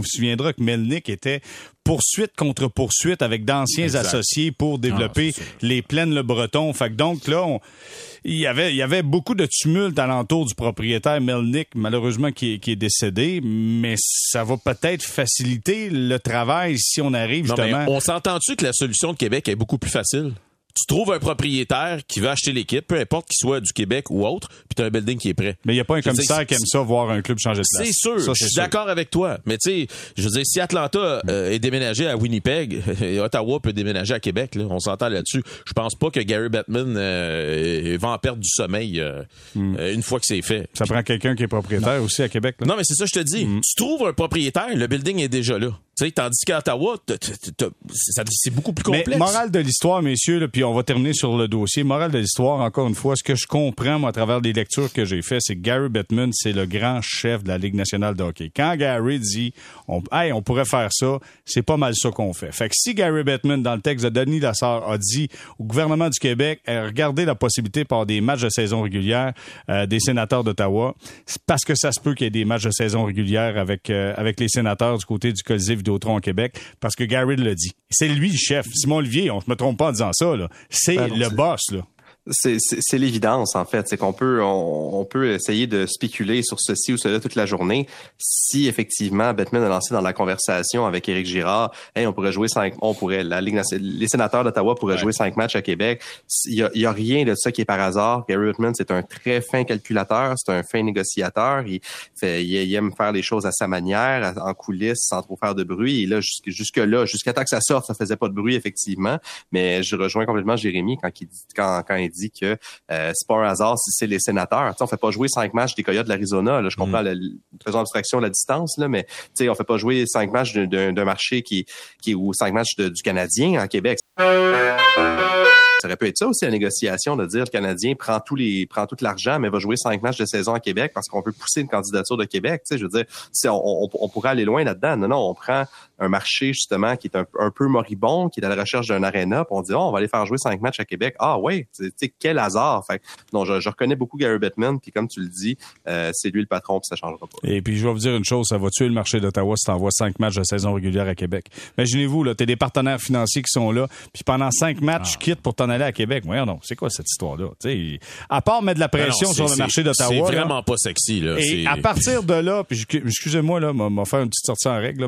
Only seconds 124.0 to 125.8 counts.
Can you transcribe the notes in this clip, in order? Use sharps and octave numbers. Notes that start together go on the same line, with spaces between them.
F#3
B2
C5
E2
F#3
B4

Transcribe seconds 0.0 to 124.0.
se souviendra que Melnick était poursuite contre poursuite avec d'anciens Exact. associés pour développer Ah, les plaines le Breton. Fait que donc là, on- il y avait il y avait beaucoup de tumulte alentour du propriétaire Melnick, malheureusement qui est, qui est décédé, mais ça va peut-être faciliter le travail si on arrive Non, mais justement. on s'entend-tu que la solution de Québec est beaucoup plus facile? Tu trouves un propriétaire qui veut acheter l'équipe, peu importe qu'il soit du Québec ou autre, puis tu as un building qui est prêt. Mais il n'y a pas un commissaire qui aime ça voir un club changer de place. C'est sûr, Ça, je suis d'accord avec toi. Mais tu sais, je veux dire, si Atlanta euh, est déménagé à Winnipeg, et Ottawa peut déménager à Québec, là, on s'entend là-dessus. Je pense pas que Gary Bettman euh, va en perdre du sommeil euh, euh, une fois que c'est fait. Ça prend quelqu'un qui est propriétaire aussi à Québec. là. Non, mais c'est ça, je te dis. Hmm. Tu trouves un propriétaire, le building est déjà là. Tu sais, tandis qu'à Ottawa, c'est beaucoup plus complexe. Mais morale de l'histoire, messieurs, là, puis on va terminer sur le dossier. Morale de l'histoire, encore une fois, ce que je comprends, moi, à travers les lectures que j'ai faites, c'est que Gary Bettman, c'est le grand chef de la Ligue nationale de hockey. Quand Gary dit, on, hey, on pourrait faire ça, c'est pas mal ça qu'on fait. Fait que si Gary Bettman, dans le texte de Denis Lassard, a dit au gouvernement du Québec, eh, regardez la possibilité par des matchs de saison régulière euh, des sénateurs d'Ottawa, c'est parce que ça se peut qu'il y ait des matchs de saison régulière avec, euh, avec les sénateurs du côté du Colisée Vidéotron au Québec, parce que Gary l'a dit. C'est lui le chef. Simon Olivier, on se me trompe pas en disant ça, là. C'est Ben le boss, là. C'est l'évidence en fait, c'est qu'on peut on, on peut essayer de spéculer sur ceci ou cela toute la journée. Si effectivement Batman a lancé dans la conversation avec Éric Girard, hey, on pourrait jouer cinq, on pourrait la Ligue les sénateurs d'Ottawa pourraient Ouais. jouer cinq matchs à Québec. Il y a, il y a rien de ça qui est par hasard. Gary Bettman c'est un très fin calculateur, c'est un fin négociateur. Il fait, il, aime faire les choses à sa manière, en coulisses, sans trop faire de bruit. Et là jusque jusque là, jusqu'à temps que ça sorte, ça faisait pas de bruit effectivement. Mais je rejoins complètement Jérémy quand il dit quand, quand il dit que euh, c'est pas un hasard si c'est les sénateurs. Tu sais, on fait pas jouer cinq matchs des Coyotes de l'Arizona. Là, je comprends, le, faisons abstraction de la distance, là, mais tu sais, on fait pas jouer cinq matchs d'un- marché qui, qui ou cinq matchs de- du Canadien en Québec.